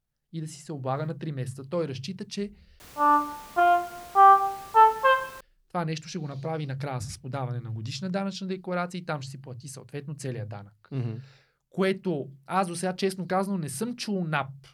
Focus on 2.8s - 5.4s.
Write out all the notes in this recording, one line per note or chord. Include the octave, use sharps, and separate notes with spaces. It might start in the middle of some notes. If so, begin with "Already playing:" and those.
D4
F4
G4
A4
C5